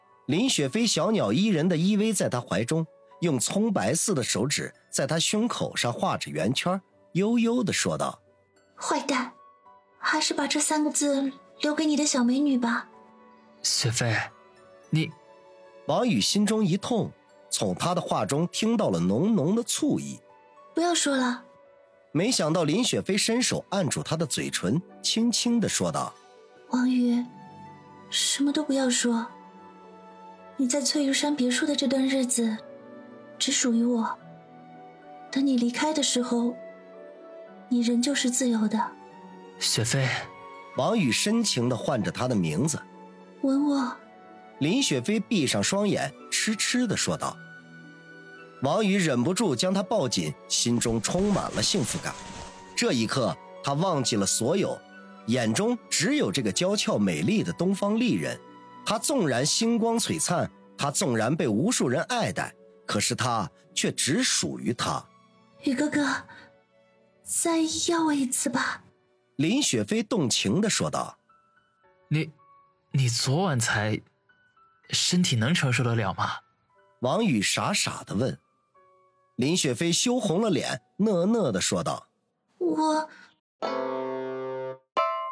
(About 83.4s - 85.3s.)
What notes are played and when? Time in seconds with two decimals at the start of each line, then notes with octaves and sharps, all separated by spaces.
83.62 C3 A3 C#4 B4
84.97 D5 E5 C6